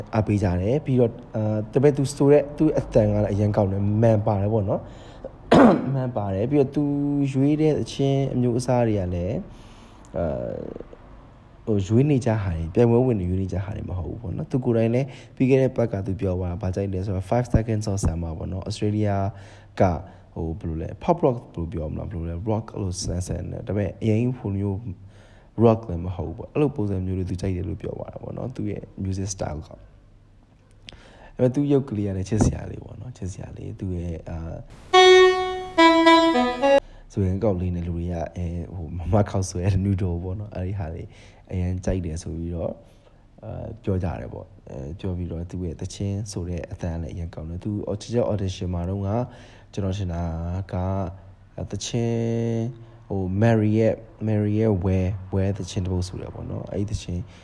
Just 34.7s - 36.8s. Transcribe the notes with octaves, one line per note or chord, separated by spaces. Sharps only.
F#4
E4
E4
B3
C#4